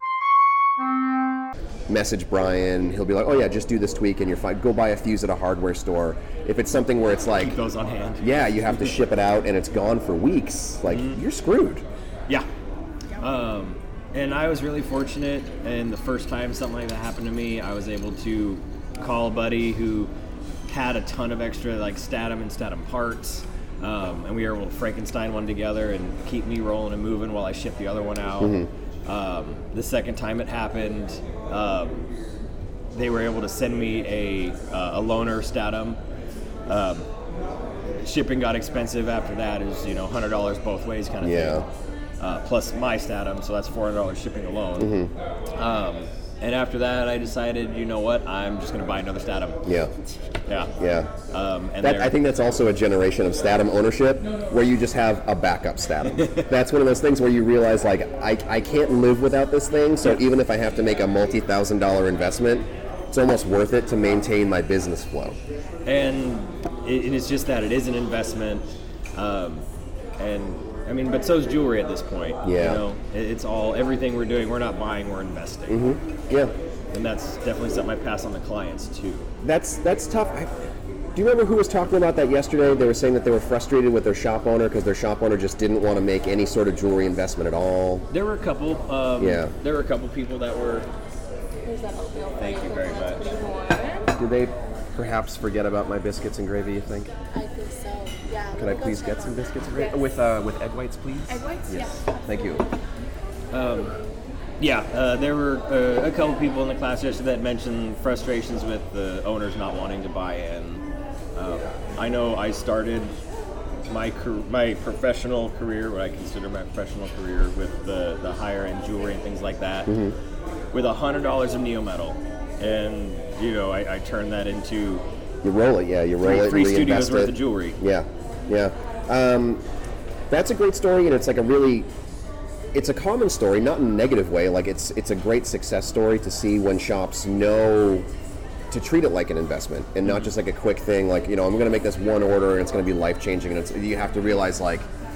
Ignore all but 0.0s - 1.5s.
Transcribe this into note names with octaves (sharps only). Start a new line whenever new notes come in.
C6
C#6
C4